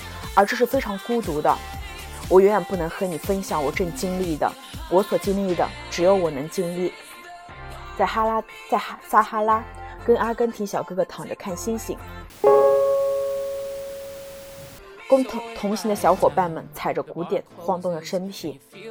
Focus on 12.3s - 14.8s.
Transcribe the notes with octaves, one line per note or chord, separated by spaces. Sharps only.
G#4 C#5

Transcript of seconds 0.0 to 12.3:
而这是非常孤独的。我永远不能和你分享我正经历的，我所经历的只有我能经历。在哈拉，在哈撒哈拉，跟阿根廷小哥哥躺着看星星。